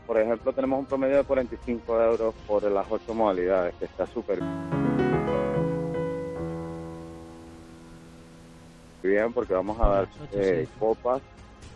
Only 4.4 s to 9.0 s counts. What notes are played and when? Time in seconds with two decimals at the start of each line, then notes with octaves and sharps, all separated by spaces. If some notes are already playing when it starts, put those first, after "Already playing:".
Already playing: F#2 E3 E4
4.71 C#2 C#3 E3 C#4
4.85 B3
4.99 F#4
5.12 C#2 C#3 E3 G#4
5.27 B4
5.33 C#5
5.53 E2 C#3 E3 B4
5.94 F#2 E3 B4
6.36 E2 E3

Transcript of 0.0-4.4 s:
Por ejemplo, tenemos un promedio de 45 euros por las ocho modalidades, que está súper